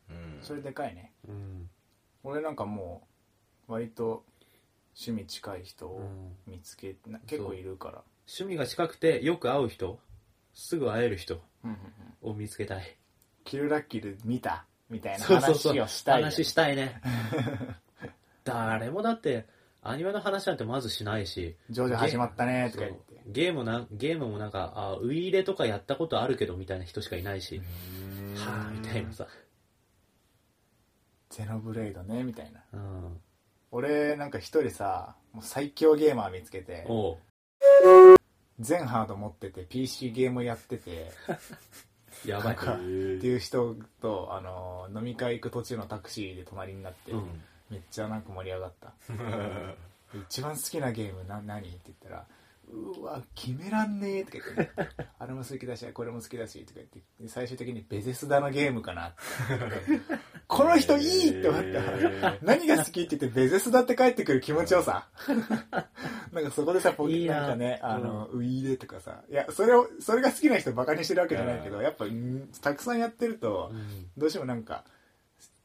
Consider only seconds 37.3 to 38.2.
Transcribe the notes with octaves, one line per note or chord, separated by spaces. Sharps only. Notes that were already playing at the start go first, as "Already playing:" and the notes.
C#5
F#4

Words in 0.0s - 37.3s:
うんそれでかいね。うん。俺なんかもう、割と趣味近い人をうん見つけ、な結構いるから。趣味が近くてよく会う人、すぐ会える人うんうんうんを見つけたい。キルラッキル見た？みたいなそうそうそう話をしたいよね。話したいね。誰もだって、アニメの話なんてまずしないし、ジョジョ始まったねとか言って。ゲームな、ゲームもなんか、あ、ウイイレとかやったことあるけどみたいな人しかいないし、はぁ、みたいなさ。ゼノブレイドねみたいな。うん。俺なんか一人さ、もう最強ゲーマー見つけて、